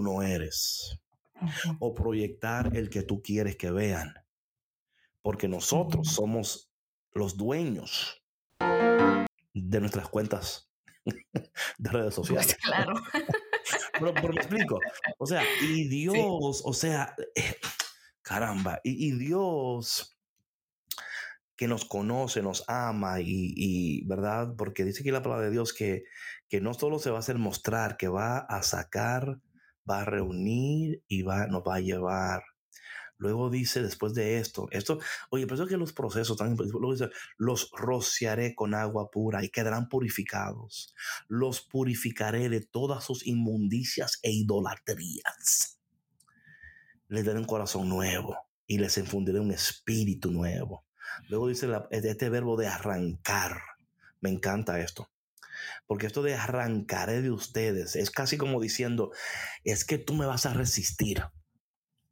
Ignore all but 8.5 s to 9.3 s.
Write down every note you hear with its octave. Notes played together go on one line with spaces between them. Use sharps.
F3 A#4
A#3
G2